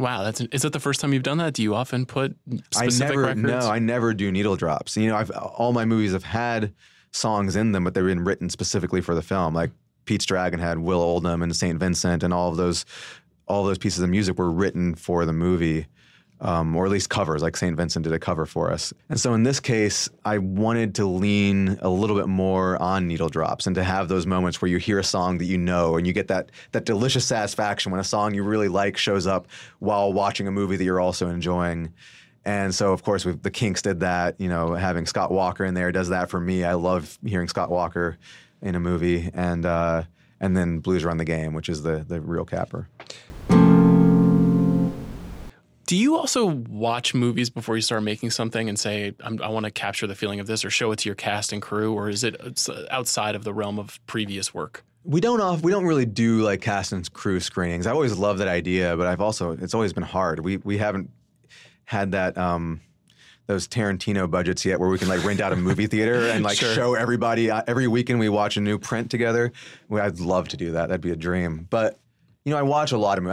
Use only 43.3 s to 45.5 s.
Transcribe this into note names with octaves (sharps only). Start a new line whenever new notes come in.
C3 F3 G3 A3 A#3 C#4